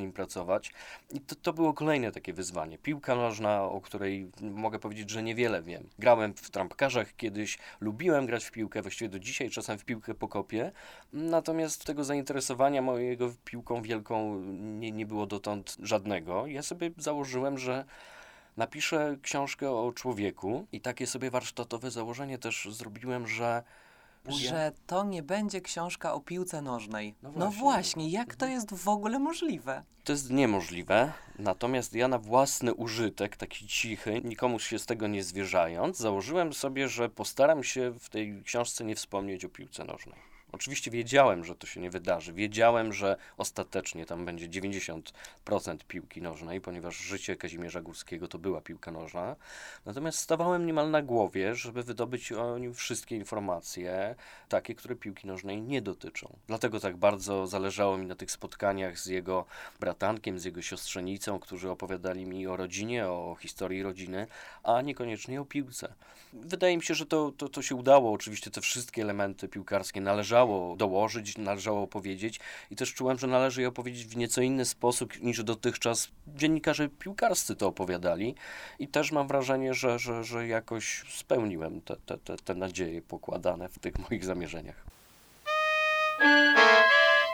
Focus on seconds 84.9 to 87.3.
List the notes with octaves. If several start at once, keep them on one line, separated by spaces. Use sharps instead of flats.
D#5
D4 F#6 G#6
A3 A#3 E5 G#5 C6
D5